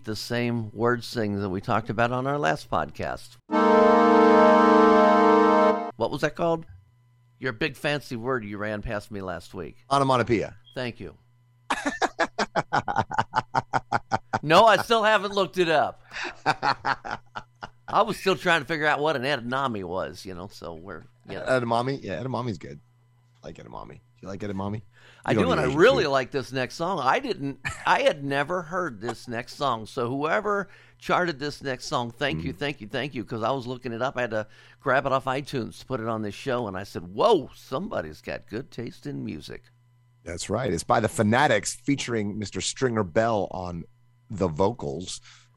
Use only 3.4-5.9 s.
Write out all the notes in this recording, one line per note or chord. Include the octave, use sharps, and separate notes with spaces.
G#3 A#3 D#4 A4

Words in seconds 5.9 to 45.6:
What was that called? Your big fancy word you ran past me last week. Onomatopoeia. Thank you. no, I still haven't looked it up. I was still trying to figure out what an edamame was, you know, so we're, you know. Edamame. Yeah, edamame's good. I like edamame. You like edamame? I You don't do, and I really food. like this next song. I didn't, I had never heard this next song. So whoever charted this next song, thank Mm. you, thank you, thank you, because I was looking it up. I had to grab it off iTunes to put it on this show, and I said, "Whoa, somebody's got good taste in music." That's right. It's by the Fanatics featuring Mr. Stringer Bell on the vocals. Of